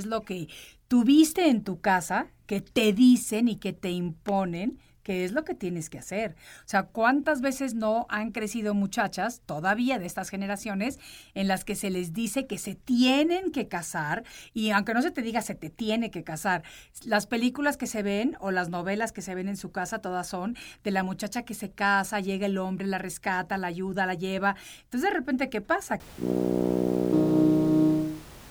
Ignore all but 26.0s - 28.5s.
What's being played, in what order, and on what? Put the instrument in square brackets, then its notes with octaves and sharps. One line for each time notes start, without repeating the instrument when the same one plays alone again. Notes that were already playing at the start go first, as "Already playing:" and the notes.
[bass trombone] B1
[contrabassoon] D#3